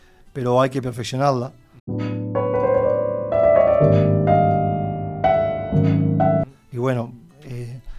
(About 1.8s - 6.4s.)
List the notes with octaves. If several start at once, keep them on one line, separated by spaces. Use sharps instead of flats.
A2 F#3 B3 D4
B4 C#5
B4
C5
C#5
C5 D5
D5 E5
D5 E5
C#5 D#5
D5 E5
G#1 G2 D#3 G3 A#3
D#5 F5
E5 F#5
G#1 F#2 D#3
E5 F#5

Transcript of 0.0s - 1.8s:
pero hay que perfeccionarla.